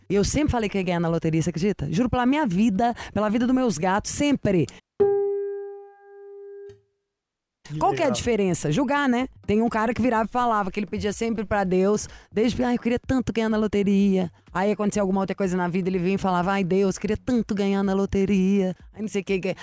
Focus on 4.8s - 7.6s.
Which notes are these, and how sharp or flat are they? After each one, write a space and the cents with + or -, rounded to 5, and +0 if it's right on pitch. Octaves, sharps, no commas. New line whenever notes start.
G4 +40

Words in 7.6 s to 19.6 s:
Qual que é a diferença? Julgar, né? Tem um cara que virava e falava que ele pedia sempre pra Deus, desde, ai, eu queria tanto ganhar na loteria. Aí acontecia alguma outra coisa na vida, ele vinha e falava, ai, Deus, queria tanto ganhar na loteria. Aí não sei o que.